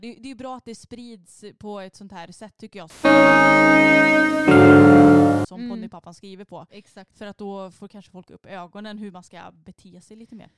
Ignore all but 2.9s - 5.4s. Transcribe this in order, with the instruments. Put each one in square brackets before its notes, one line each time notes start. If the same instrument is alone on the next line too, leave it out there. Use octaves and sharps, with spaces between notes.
[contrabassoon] G#1 [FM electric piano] C#4 [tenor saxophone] D#4
[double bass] G#2 [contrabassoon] D3 [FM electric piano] F#3 F5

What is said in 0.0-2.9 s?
Det, det är ju bra att det sprids på ett sånt här sätt tycker jag